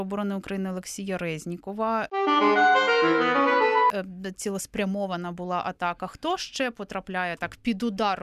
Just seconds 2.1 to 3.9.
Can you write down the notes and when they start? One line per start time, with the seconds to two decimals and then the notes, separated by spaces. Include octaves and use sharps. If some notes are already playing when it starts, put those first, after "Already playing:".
2.13 G4
2.27 D4
2.41 G#3
2.55 F#5
2.75 C5
2.87 A#4
3.02 E3
3.20 B3
3.34 C#4
3.46 B4
3.60 A4
3.76 B5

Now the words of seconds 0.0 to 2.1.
оборони України Олексія Резнікова.